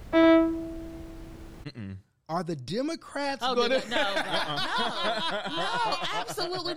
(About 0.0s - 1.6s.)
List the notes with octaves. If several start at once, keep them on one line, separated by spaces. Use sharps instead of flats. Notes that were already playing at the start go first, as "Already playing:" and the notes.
E4